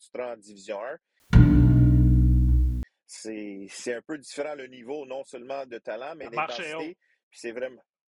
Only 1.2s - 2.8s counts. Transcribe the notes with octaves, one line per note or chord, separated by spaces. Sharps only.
B1 D4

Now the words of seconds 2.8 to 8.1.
c'est un peu différent le niveau, non seulement de talent, mais d'intensité. Puis c'est vraiment.